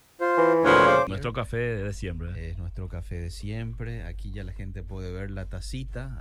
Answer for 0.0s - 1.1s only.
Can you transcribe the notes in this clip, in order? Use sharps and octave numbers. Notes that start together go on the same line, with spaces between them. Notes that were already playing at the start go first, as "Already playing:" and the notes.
F4 C5
E3
D2 A#2 F3 B4 C#5
C#3 C5 D6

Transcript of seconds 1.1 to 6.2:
nuestro café de siempre. Es nuestro café de siempre. Aquí ya la gente puede ver la tacita.